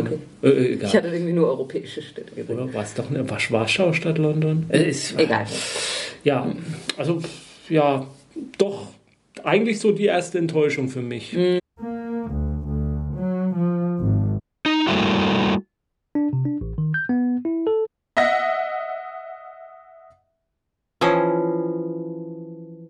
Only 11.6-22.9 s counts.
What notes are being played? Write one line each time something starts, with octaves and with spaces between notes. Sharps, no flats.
A#3
D2
D2
F#3
F3
G#1
D#4
G3 A3 A#3 E4 F#4
D4
C3
D4
A1
D#3
G6
B3
E4
A4
D#5 E5 F#5 A#6
E3 F3 C#4 D#5